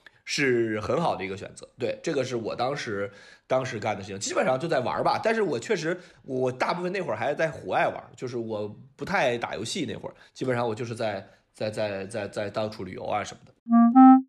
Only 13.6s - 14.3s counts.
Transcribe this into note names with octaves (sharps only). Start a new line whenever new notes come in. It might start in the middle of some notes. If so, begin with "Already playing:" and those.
A#3
C4